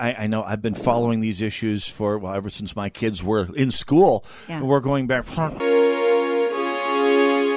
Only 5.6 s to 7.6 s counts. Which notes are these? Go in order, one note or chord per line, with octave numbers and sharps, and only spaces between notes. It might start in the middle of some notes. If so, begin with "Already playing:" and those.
Already playing: C#4 F4 A#4 C#5
C#4 F4 G#4 C#5